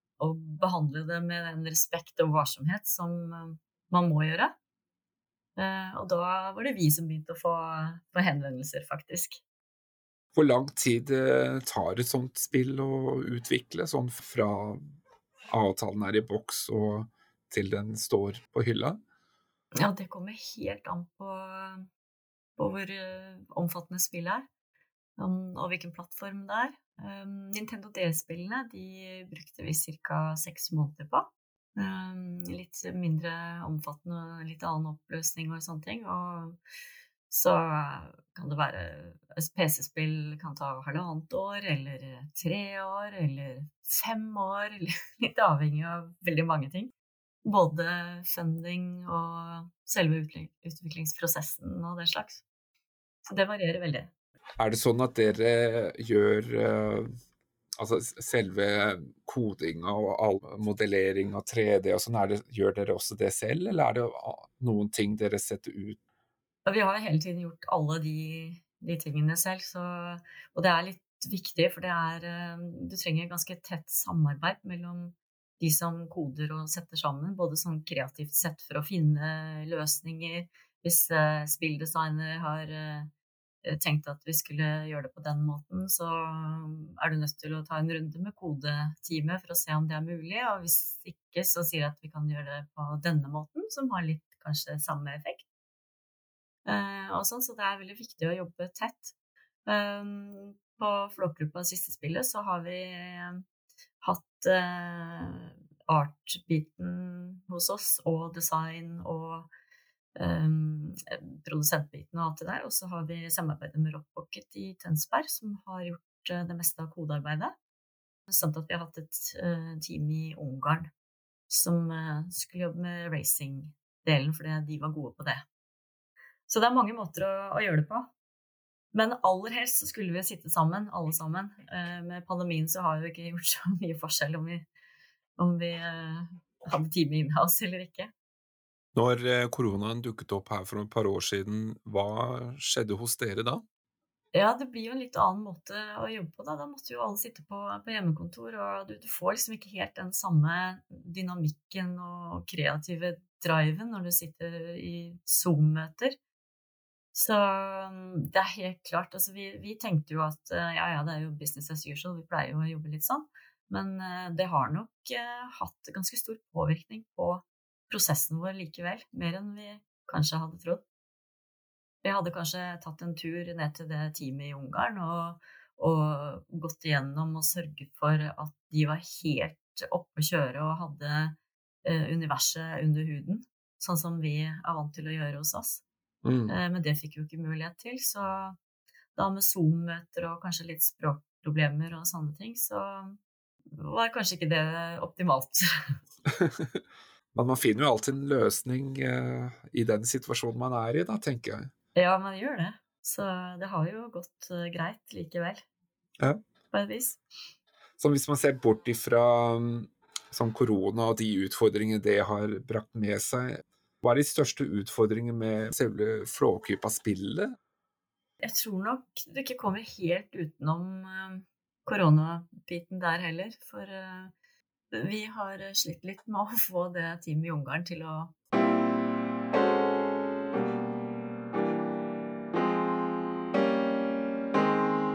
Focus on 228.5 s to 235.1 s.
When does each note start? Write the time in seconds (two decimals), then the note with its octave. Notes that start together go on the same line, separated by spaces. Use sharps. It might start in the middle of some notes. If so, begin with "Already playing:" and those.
228.53 A#2 G3 C4 E4
229.53 G#3 C#4 F#4 A4 C5
230.53 B2 G3 A#3
231.53 E3 G3 A#3 D4
232.54 F3 G#3 C4
233.54 G3 A#3 C#4
234.54 D#3 G#3 C4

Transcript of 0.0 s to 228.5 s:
og, behandle det med den respekt og varsomhet som eh, man må gjøre. Eh, og da var det vi som begynte å få, få henvendelser, faktisk. Hvor lang tid tar et sånt spill å utvikle, sånn fra avtalen er i boks og til den står på hylla? Ja, det kommer helt an på, på hvor uh, omfattende spillet er, og hvilken plattform det er. Um, Nintendo DS-spillene de brukte vi ca. seks måneder på. Um, litt mindre omfattende litt annen oppløsning og sånne ting. Og så kan det være PC-spill kan ta halvannet år, eller tre år, eller fem år, litt avhengig av veldig mange ting både funding og selve utviklingsprosessen og det slags. Så det varierer veldig. Er det sånn at dere gjør uh, altså selve kodinga og all modellering av 3D og sånn, gjør dere også det selv, eller er det noen ting dere setter ut? Vi har hele tiden gjort alle de, de tingene selv, så, og det er litt viktig, for det er eh, Du trenger ganske tett samarbeid mellom de som koder og setter sammen, både sånn kreativt sett for å finne løsninger. Hvis uh, spilldesigner har uh, tenkt at vi skulle gjøre det på den måten, så er du nødt til å ta en runde med kodeteamet for å se om det er mulig. Og hvis ikke, så sier jeg at vi kan gjøre det på denne måten, som har litt kanskje samme effekt. Og sånn, så det er veldig viktig å jobbe tett. Um, på Flåklypa siste spillet så har vi hatt uh, art-biten hos oss, og design og um, produsentbiten og alt det der. Og så har vi samarbeidet med Rockpocket i Tønsberg, som har gjort uh, det meste av kodearbeidet. Samt at vi har hatt et uh, team i Ungarn som uh, skulle jobbe med racing-delen, fordi de var gode på det. Så det er mange måter å, å gjøre det på. Men aller helst så skulle vi sitte sammen, alle sammen. Uh, med pandemien så har vi ikke gjort så mye forskjell om vi, om vi hadde time inhouse eller ikke. Når koronaen dukket opp her for et par år siden, hva skjedde hos dere da? Ja, det blir jo en litt annen måte å jobbe på. Da, da måtte jo alle sitte på, på hjemmekontor, og du, du, får liksom ikke helt den samme dynamikken og kreative driven når du sitter i Zoom-møter. Så mm, det er helt klart Altså, vi, vi, tenkte jo at eh, ja, ja, det er jo business as usual, vi pleier jo å jobbe litt sånn, men eh, det har nok uh, hatt ganske stor påvirkning på prosessen vår likevel, mer enn vi kanskje hadde trodd. Vi hadde kanskje tatt en tur ned til det teamet i Ungarn og, og gått igjennom og sørget for at de var helt oppe å kjøre og hadde uh, universet under huden, sånn som vi er vant til å gjøre hos oss. Mm. Uh, men det fikk vi jo ikke mulighet til, så da med Zoom-møter og kanskje litt språkproblemer og sånne ting, så var kanskje ikke det optimalt. Men man finner jo alltid en løsning uh, i den situasjonen man er i, da, tenker jeg. Ja, man gjør det. Så det har jo gått uh, greit likevel. Ja. På et vis. Så hvis man ser bort ifra um, sånn korona og de utfordringene det har brakt med seg, hva er de største utfordringene med selve Flåklypa-spillet? Jeg tror nok det ikke kommer helt utenom uh, koronabiten der heller. For uh, vi har slitt litt med å få det teamet i Ungarn til å